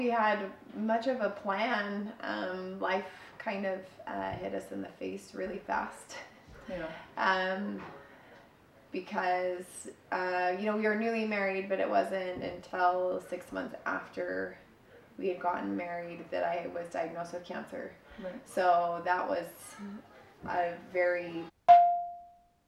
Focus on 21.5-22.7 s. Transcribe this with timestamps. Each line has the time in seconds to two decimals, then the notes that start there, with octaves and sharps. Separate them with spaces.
21.69 F5